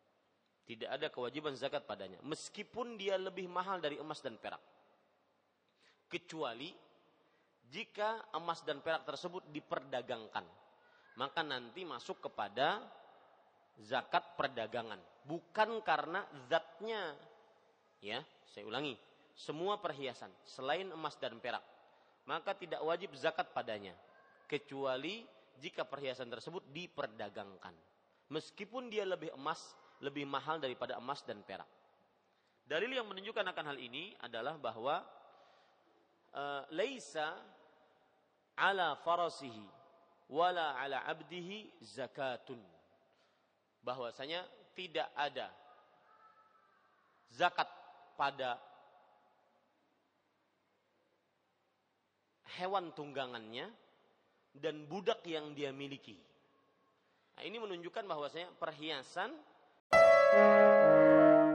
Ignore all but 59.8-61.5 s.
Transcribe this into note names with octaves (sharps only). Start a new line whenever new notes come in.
C#5 D5 E5
G#3
D#3
E5